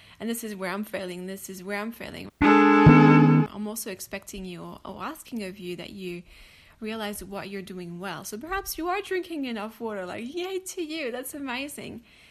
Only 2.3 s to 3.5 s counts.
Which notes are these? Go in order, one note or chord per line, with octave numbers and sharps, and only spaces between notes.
G#3 D4 A4
D#3 B3 C#4